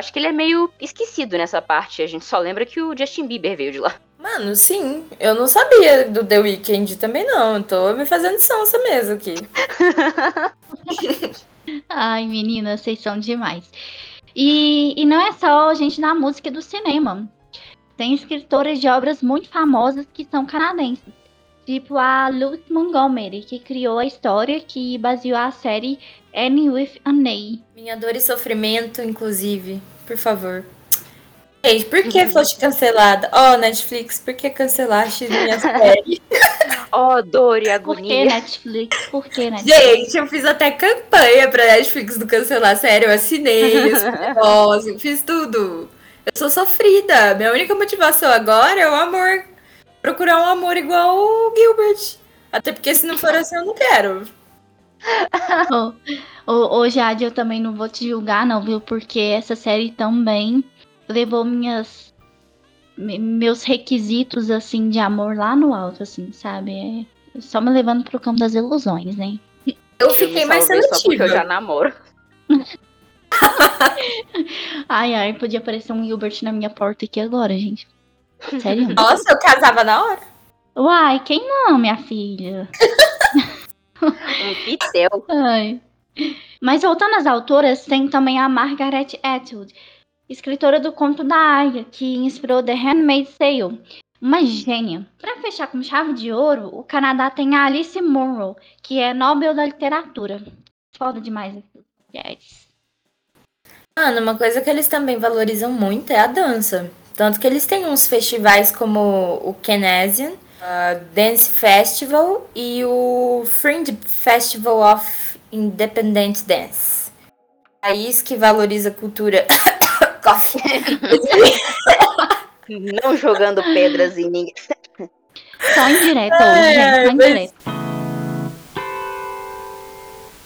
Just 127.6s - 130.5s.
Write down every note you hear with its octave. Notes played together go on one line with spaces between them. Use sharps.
C#3 E3 A3 B3 D#5
G4 A4 B4 C5 G5